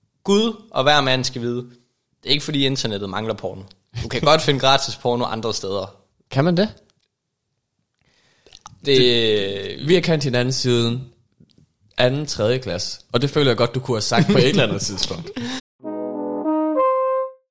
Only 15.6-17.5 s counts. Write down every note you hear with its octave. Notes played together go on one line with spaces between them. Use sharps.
B2 G#3 B3 D#4
D4
D#4
C5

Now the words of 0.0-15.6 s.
Gud og hver mand skal vide, det er ikke fordi internettet mangler porno. Du kan godt finde gratis porno andre steder. Kan man det? Det, Vi har kendt hinanden siden anden, tredje klasse. Og det føler jeg godt, du kunne have sagt på et eller andet tidspunkt.